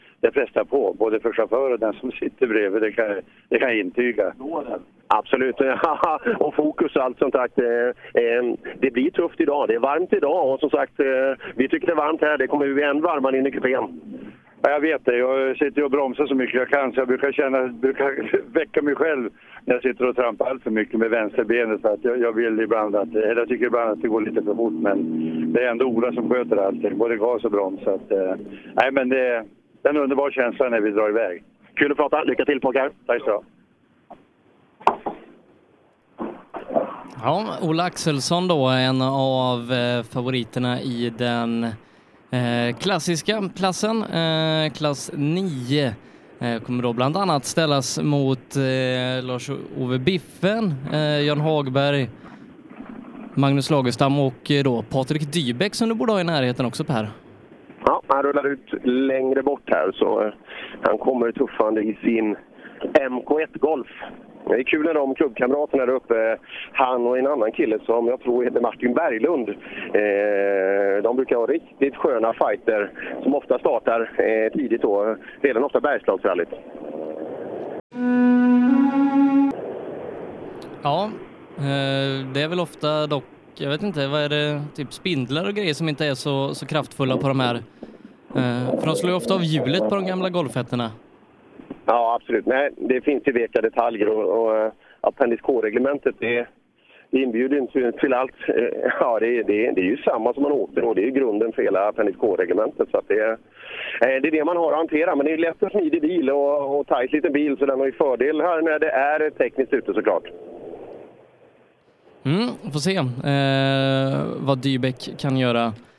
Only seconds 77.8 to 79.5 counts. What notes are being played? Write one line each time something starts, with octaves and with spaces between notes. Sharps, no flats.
B3
C#4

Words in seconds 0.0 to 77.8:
det frestar på, både för chaufför och den som sitter bredvid. Det kan, det kan jag intyga. Absolut. och fokus och allt sånt där. Eh, eh, det blir tufft idag. Det är varmt idag och som sagt, eh, vi tycker det är varmt här. Det kommer bli än varmare in i kupén. Ja, jag vet det. Jag sitter och bromsar så mycket jag kan så jag brukar känna, brukar väcka mig själv när jag sitter och trampar allt för mycket med vänsterbenet. För att jag, jag vill ibland att, eller jag tycker ibland att det går lite för fort men det är ändå Ola som sköter allting, både gas och broms. Så att, eh, nej men det, det är en underbar känsla när vi drar iväg. Kul att prata. Lycka till pojkar! Tack så du ha. Ja, Ola Axelsson då, en av eh, favoriterna i den eh, klassiska klassen, eh, klass 9. Kommer då bland annat ställas mot Lars-Ove Biffen, Jan Hagberg, Magnus Lagerstam och då Patrik Dybeck som du borde ha i närheten också Per. Ja, han rullar ut längre bort här så eh, han kommer tuffande i sin MK1 Golf. Det är kul när de klubbkamraterna där uppe, han och en annan kille som jag tror heter Martin Berglund, eh, de brukar ha riktigt sköna fighter som ofta startar eh, tidigt då, redan ofta Bergslagsrallyt.